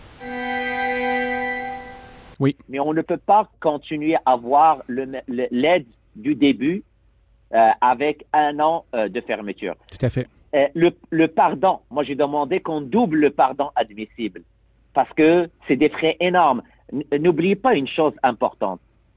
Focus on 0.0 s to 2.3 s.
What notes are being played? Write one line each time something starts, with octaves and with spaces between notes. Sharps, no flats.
B3 G5 B6 C7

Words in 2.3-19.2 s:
Oui. Mais on ne peut pas continuer à avoir l'aide du début euh, avec un an euh, de fermeture. Tout à fait. Euh, le, le, pardon, moi j'ai demandé qu'on double le pardon admissible parce que c'est des frais énormes. N'oubliez pas une chose importante.